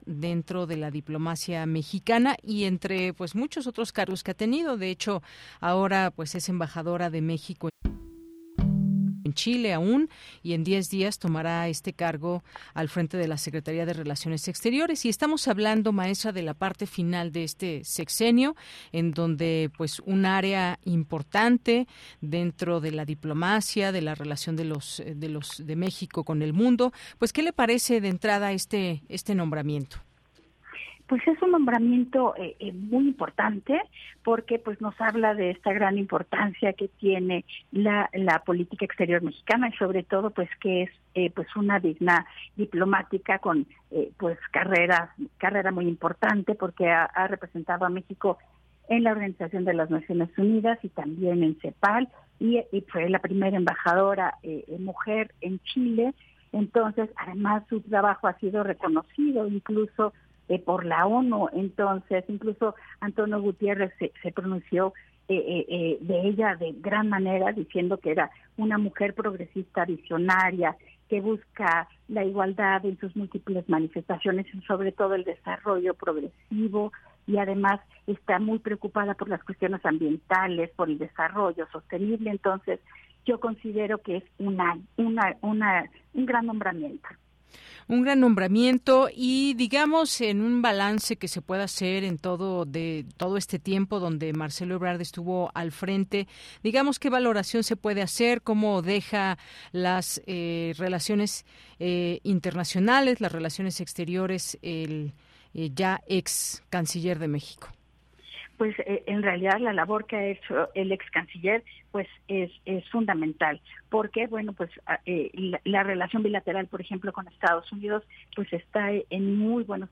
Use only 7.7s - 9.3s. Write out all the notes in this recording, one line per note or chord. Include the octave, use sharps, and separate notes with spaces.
E4
D#3 G3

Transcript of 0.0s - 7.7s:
dentro de la diplomacia mexicana mexicana y entre pues muchos otros cargos que ha tenido. De hecho, ahora pues es embajadora de México